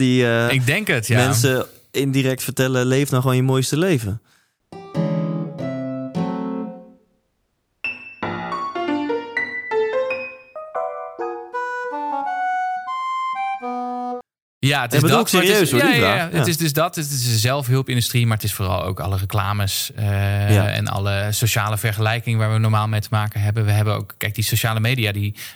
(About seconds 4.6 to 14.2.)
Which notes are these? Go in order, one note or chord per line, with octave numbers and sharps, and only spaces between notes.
G4
D3 E3 G#3 C#4
C3 D5 E5
F#3 A3 C4
E7
A#1
C#6
F4
D4
A#4
B6
A4
C5
D#7
D#5
B4 D5 E5 F#5 C6 D6
F4 A#4 F#5 G#5 D#6
B4
D4
C#4
F#5
C6
G5
B3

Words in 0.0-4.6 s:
die eh, Ik denk het, ja. mensen indirect vertellen... leef nou gewoon je mooiste leven.